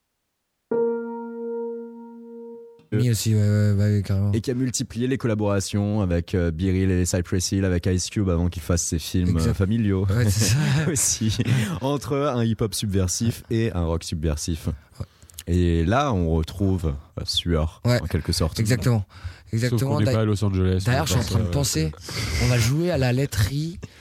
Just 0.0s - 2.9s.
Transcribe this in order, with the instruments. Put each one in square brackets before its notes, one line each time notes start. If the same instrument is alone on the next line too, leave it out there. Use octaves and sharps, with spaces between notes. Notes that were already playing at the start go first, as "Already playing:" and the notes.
[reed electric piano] A#3 [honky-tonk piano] A#4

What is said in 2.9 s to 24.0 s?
Enemy aussi, ouais, ouais, oui, carrément. Et qui a multiplié les collaborations avec euh, Beryl et Cypress Hill, avec Ice Cube avant qu'il fasse ses films Exact. euh, familiaux. Ouais, c'est ça. aussi entre un hip-hop subversif et un rock subversif. Et là, on retrouve euh, Sueur, Ouais. en quelque sorte. Exactement, Sauf exactement. n'est D'ailleurs- pas à Los Angeles. D'ailleurs, on je suis en train de euh, penser, on va jouer à la laiterie